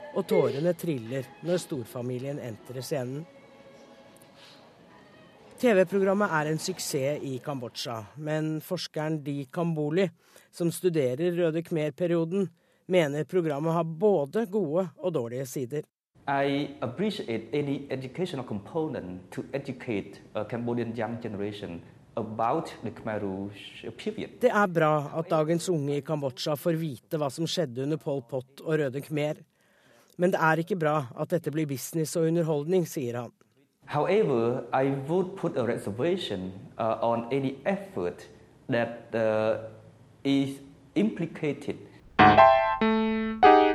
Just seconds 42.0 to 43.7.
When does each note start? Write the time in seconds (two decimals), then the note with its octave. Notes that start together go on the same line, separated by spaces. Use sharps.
42.19 D2 G#2 F#5
42.38 E5 G5 A5 C6
42.81 A3
43.43 D#4 G4 G#4 F#5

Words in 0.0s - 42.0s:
og tårene triller når storfamilien entrer scenen. TV-programmet er en suksess i Kambodsja, men forskeren Di Kamboli, som studerer Røde Khmer-perioden, mener programmet har både gode og dårlige sider. I appreciate any educational component to educate a Cambodian young Det er bra at dagens unge i Kambodsja får vite hva som skjedde under Pol Pot og Røde Khmer. Men det er ikke bra at dette blir business og underholdning, sier han. However, I would put a reservation uh, on any effort that uh, is implicated